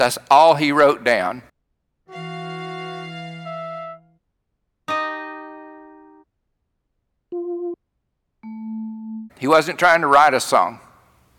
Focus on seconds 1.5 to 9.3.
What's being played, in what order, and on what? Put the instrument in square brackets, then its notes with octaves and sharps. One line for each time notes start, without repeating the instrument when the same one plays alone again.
[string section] E3 F5 [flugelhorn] F#4
[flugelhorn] E5
[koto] D#4 G4 D#5
[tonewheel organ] F4
[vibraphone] A3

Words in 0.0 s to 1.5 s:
That's all he wrote down.